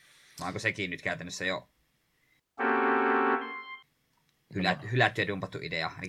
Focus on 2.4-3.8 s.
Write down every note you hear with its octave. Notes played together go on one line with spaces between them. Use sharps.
A#3 C4 C#4 F#4 G4 A4
C6